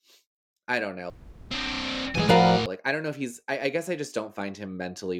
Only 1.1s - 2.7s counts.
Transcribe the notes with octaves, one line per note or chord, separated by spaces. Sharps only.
C4 D4
A2 E3 F3 G#3 G#5
F3 F#4 A#4 B4 D5 F5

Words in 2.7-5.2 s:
Like i don't know if he's i, I guess i just don't find him mentally